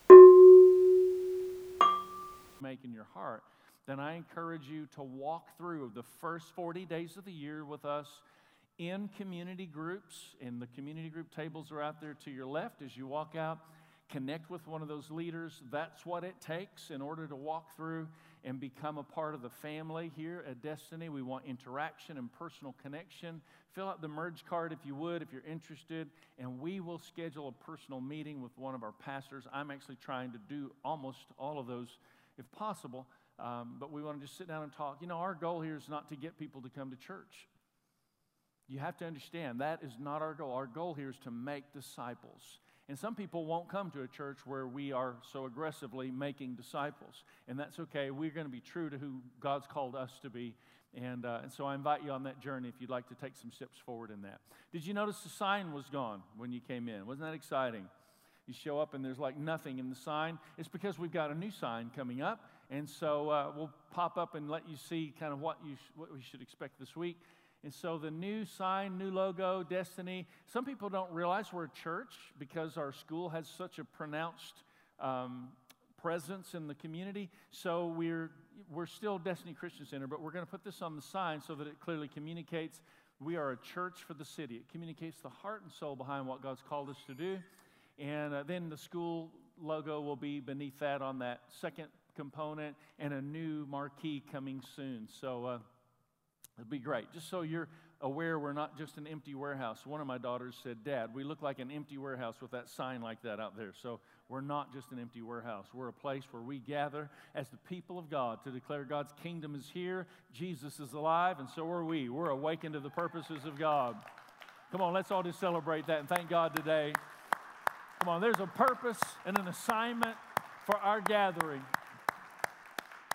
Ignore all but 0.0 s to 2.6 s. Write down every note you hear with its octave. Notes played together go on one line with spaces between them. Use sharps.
F#4
D6